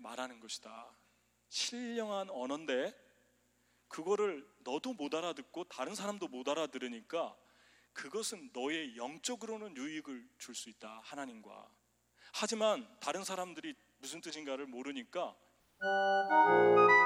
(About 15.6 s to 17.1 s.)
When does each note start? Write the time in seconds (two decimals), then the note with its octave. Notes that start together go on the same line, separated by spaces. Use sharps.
15.82 G3 F#6
16.30 D#4 F#5
16.45 A#2 F3 G#4
16.76 D#6
16.89 B5